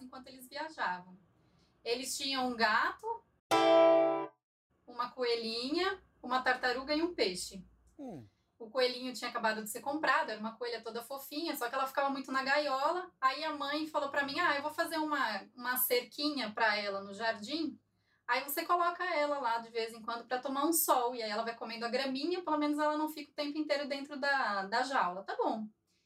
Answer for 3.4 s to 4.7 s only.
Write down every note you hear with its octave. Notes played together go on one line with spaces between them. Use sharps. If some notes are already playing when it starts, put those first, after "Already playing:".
D3 E4 G4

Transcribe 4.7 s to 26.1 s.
uma coelhinha, uma tartaruga e um peixe. Hum. O coelhinho tinha acabado de ser comprado, era uma coelha toda fofinha, só que ela ficava muito na gaiola. Aí a mãe falou pra mim: "Ah, eu vou fazer uma, uma cerquinha pra ela no jardim. Aí você coloca ela lá de vez em quando pra tomar um sol e aí ela vai comendo a graminha, pelo menos ela não fica o tempo inteiro dentro da, da jaula. Tá bom.